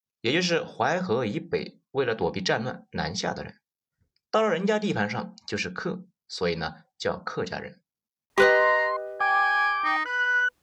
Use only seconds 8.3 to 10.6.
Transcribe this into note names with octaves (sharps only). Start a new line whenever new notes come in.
G4 B4 D#5 A#5 C6
G5 G#5 D6
D#4
B4 F#6